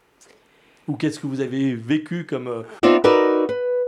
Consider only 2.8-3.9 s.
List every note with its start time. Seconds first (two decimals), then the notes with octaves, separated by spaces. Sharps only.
2.83 B3 C4 D#4 F4 D5 E5
3.04 D#4 F#4 A#4 B4 D5 E5
3.49 B4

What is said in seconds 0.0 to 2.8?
Ou qu'est-ce que vous avez vécu comme, euh,